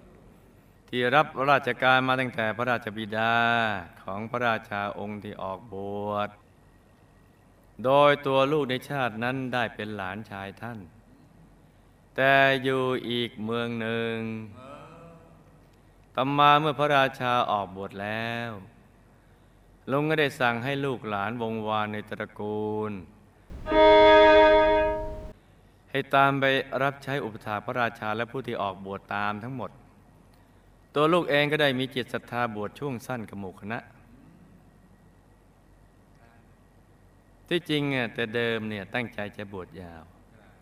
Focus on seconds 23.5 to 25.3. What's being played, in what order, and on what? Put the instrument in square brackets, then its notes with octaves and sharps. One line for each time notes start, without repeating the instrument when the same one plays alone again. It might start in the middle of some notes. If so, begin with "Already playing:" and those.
[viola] D#4 G#4